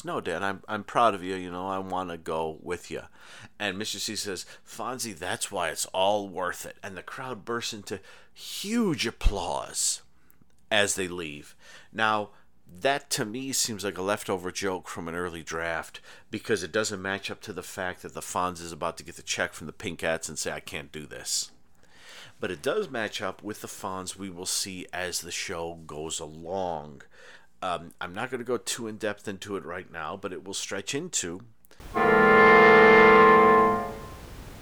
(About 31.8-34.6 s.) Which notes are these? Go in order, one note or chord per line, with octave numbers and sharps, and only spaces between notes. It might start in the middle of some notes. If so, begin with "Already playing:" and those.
A2 E3 G#3 A#3 F4 C6